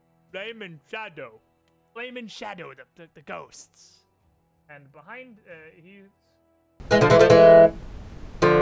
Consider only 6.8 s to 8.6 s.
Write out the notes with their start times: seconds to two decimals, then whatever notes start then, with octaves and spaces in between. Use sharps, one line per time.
6.91 E3 G#3
7.01 D3 F3
7.10 E3 G#3
7.19 F3 A3
7.30 E3 G#3
8.42 D3 F3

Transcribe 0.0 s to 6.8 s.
flame and shadow, flame and shadow, the the, the ghosts. And behind, uh, he